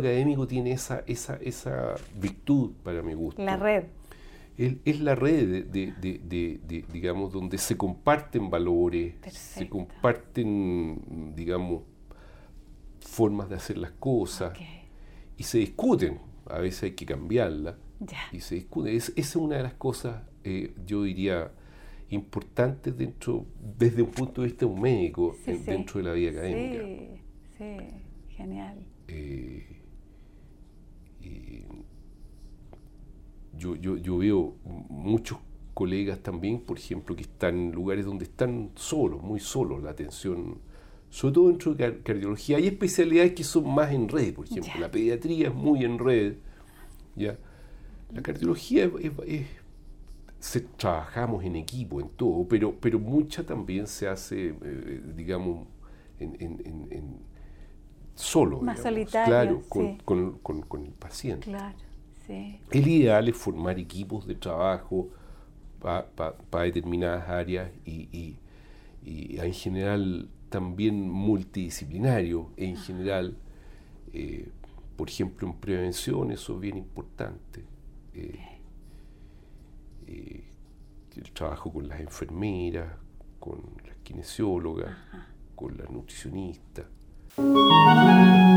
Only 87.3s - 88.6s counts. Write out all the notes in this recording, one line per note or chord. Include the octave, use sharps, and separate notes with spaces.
C#4
G#3 C#6
D#3 A#5
A#3 F#5
F#5
F#3
G#5
F#4
F#3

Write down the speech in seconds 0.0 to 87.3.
académico tiene esa, esa, esa virtud para mi gusto. La red es la red de, digamos, donde se comparten valores, se comparten, digamos, formas de hacer las cosas y se discuten. A veces hay que cambiarla y se discute. Es, esa es una de las cosas, eh, yo diría, importantes dentro, desde un punto de vista de un médico, dentro de la vida académica. Sí, sí, genial. Eh, yo, yo, yo veo muchos colegas también, por ejemplo, que están en lugares donde están solos, muy solos, la atención, sobre todo dentro de cardiología. Hay especialidades que son más en red, por ejemplo, la pediatría es muy en red, ¿ya? La cardiología es, trabajamos en equipo, en todo, pero, pero mucha también se hace, eh, digamos, en, solo. Más solitario. Claro, con, con, el paciente. Claro, sí. El ideal es formar equipos de trabajo, para determinadas áreas y, en general también multidisciplinario, en general, eh, por ejemplo, en prevención, eso es bien importante. Eh, eh, el trabajo con las enfermeras, con las kinesiólogas, con las nutricionistas,